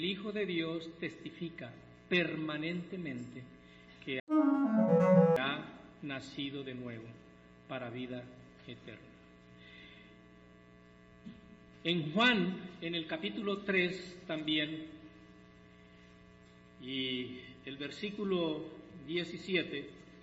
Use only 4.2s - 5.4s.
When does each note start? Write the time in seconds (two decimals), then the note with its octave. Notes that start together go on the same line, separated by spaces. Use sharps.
4.30 D#4
4.40 C#4
4.53 C#4
4.65 A3
4.77 F#3
4.88 E3
4.99 F#3
5.14 E3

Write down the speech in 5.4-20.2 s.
ha nacido de nuevo para vida eterna. En Juan, en el capítulo 3 también, y el versículo 17,